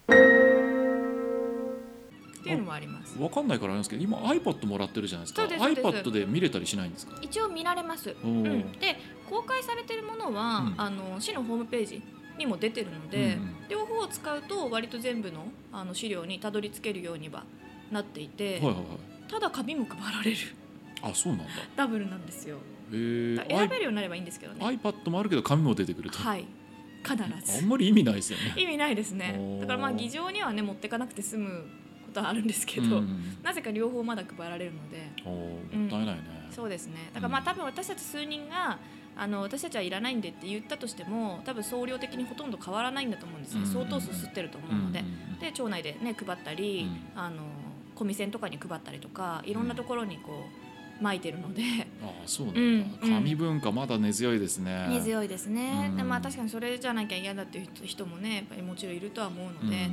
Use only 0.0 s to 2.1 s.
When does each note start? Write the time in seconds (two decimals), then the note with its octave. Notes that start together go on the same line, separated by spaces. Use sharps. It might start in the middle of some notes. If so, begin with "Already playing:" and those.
0.09 A#3 C4 A#6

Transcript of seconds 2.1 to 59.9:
っていうのもあります。わかんないからあれなんですけど今 iPad もらってるじゃないですか。す iPad で見れたりしないんですか？一応見られます、おうん、ーで公開されてるものは、うん。あの市のホームページにも出てるので、うんうん。両方を使うと割と全部のあの資料にたどり着けるようにはなっていて、はいはいはい。ただ紙も配られる。あそうなんだ。ダブルなんですよ。へー。選べるようになればいいんことはね。iPad もあるけど紙も出てくると、はい。必あずんまり意味ないですよね。意味ないですね。だからまあ議場にはね持ってかなくて済むことはあるんですけど、うん。うんなぜか両方まだ配られるので。もったいないね、そうですね。だからまあ多分私たち数人があの私たちはいらないんでって言ったとしても多分総量的にほとんど変わらないんだと思うんですね、うん。相当数吸ってると思うので、うんうんうん。で町内でね配ったり、うん。あのコミセンとかに配ったりとかいろんなところにこう撒いてるので、ああそうなんだ、うんうん。紙文化まだ根強いですね。根強いですね、うん。でまあ確かにそれじゃなきゃ嫌だっていう人もねやっぱりもちろんいるとは思うので、うん。